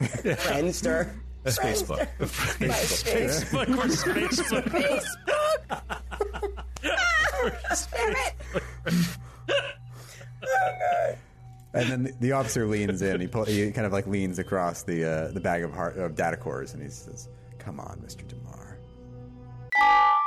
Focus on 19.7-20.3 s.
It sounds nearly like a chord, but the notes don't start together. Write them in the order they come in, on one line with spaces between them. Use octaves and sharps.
B6 G#5 A5 D6